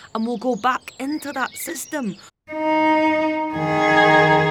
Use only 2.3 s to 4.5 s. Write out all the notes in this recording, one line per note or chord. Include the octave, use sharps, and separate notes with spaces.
D#4
D#3 G#4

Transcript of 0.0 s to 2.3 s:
and we'll go back into that system.